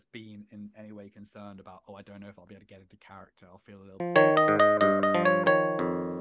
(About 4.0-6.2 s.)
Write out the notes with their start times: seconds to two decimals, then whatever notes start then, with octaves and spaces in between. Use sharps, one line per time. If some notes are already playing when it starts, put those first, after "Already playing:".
Already playing: F3
4.16 D#3 C#5
4.37 D#5
4.48 G#2
4.60 D#5
4.81 G2 D#5
5.03 D#5
5.15 F3
5.25 C#5
5.46 D#3 C#5
5.79 F2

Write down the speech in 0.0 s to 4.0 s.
been in any way concerned about, oh, I don't know if I'll be able to get into character. I'll feel a little